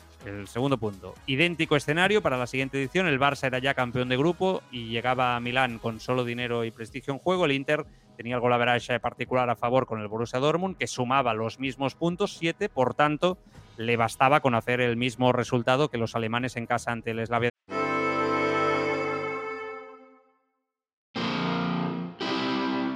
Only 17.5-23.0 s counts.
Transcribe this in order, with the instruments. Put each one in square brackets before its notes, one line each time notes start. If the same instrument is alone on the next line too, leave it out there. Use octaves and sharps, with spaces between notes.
[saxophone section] G2 D3 E4 [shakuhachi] C4 [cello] A4
[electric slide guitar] F3 A#3 C4
C4 E4 G4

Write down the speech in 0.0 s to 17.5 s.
El segundo punto. Idéntico escenario para la siguiente edición. El Barça era ya campeón de grupo y llegaba a Milán con solo dinero y prestigio en juego. El Inter tenía el gol average particular a favor con el Borussia Dortmund, que sumaba los mismos puntos, siete, por tanto, le bastaba con hacer el mismo resultado que los alemanes en casa ante el Slavia